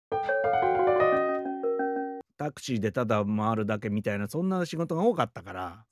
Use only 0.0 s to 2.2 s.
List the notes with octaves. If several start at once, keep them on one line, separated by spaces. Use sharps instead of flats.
A4 G5
C#5
A4 F5
F#5
F#4 G5
F5
F#4
D5
F#4 D#5
C#4
C#4
C#4
A#4
C#4
C#4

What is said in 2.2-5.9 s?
タクシーでただ回るだけみたいなそんな仕事が多かったから。